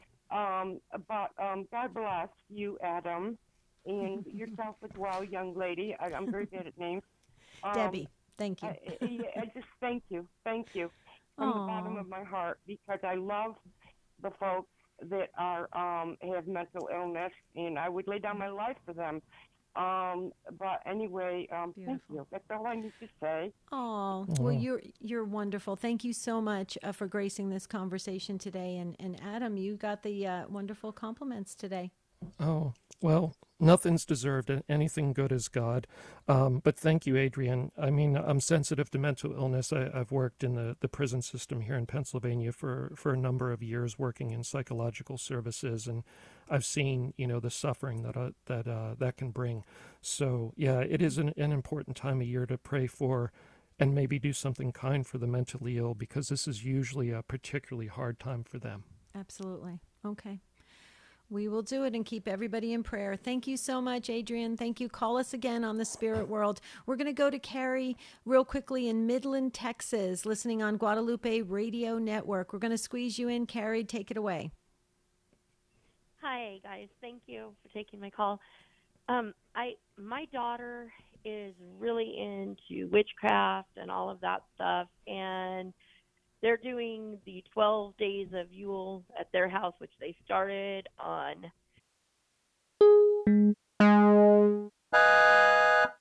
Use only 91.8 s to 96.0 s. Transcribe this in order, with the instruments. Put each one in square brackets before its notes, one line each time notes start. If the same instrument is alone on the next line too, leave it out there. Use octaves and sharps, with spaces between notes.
[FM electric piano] G#4
G#3
[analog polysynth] G#3
[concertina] B4 D#5 F5 G#5 F#6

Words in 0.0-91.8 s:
Um, but um, God bless you, Adam, and yourself as well, young lady. I, am very good at names. Um, Debbie, thank you. I, I, I, just thank you, thank you from Aww. the bottom of my heart because I love the folks that are um, have mental illness, and I would lay down my life for them. Um, but anyway, um, thank you. That's all I need to say. Oh, well, you're you're wonderful. Thank you so much uh, for gracing this conversation today. And and Adam, you got the uh, wonderful compliments today. Oh, well, nothing's deserved. and Anything good is God. Um, but thank you, Adrian. I mean, I'm sensitive to mental illness. I, have worked in the, the prison system here in Pennsylvania for, for a number of years, working in psychological services, and I've seen, you know, the suffering that uh, that uh, that can bring. So, yeah, it is an, an important time of year to pray for and maybe do something kind for the mentally ill because this is usually a particularly hard time for them. Absolutely. Okay. We will do it and keep everybody in prayer. Thank you so much, Adrian. Thank you. Call us again on the Spirit World. We're going to go to Carrie real quickly in Midland, Texas, listening on Guadalupe Radio Network. We're going to squeeze you in. Carrie, take it away. Hi, guys. Thank you for taking my call. Um, I my daughter is really into witchcraft and all of that stuff, and they're doing the 12 days of Yule at their house, which they started on